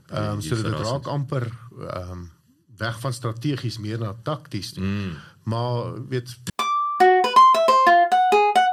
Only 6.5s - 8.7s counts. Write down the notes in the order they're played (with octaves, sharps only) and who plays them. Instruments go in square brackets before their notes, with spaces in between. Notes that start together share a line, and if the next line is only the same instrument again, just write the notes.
[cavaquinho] D6
F#4
B4
C6
E5
C5
F4
F#5
G#4
F#5